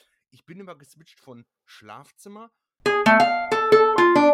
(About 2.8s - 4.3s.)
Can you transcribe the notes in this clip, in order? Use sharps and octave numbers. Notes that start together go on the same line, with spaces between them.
G#4
A3
F5
A4
A4
F4
D4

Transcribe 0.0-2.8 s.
ich bin immer geswitcht von Schlafzimmer